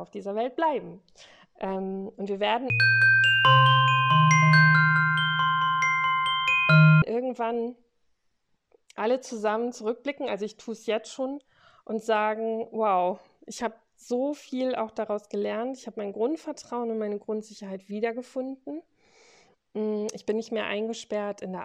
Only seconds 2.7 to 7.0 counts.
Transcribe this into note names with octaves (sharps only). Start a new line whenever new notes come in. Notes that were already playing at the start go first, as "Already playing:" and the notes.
Already playing: A#2 D#7
G6
G6
F7
C3 C6
G7
D#7
D#3 C6
C7
D#3
G6
F6
F6
G7
C6
C6
C7
C6
G7
D#7
D#3 F6